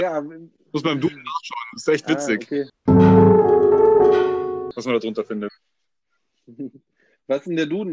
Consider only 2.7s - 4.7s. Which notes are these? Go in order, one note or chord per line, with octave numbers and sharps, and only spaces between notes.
G#2 D#3 F#3 C4 A4
A4
G#4
G#4
F#4
G#4
A4
A4
G#4
F#4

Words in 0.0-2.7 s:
ja, Muss man im Duden nachschauen. Das ist echt ah, witzig, okay.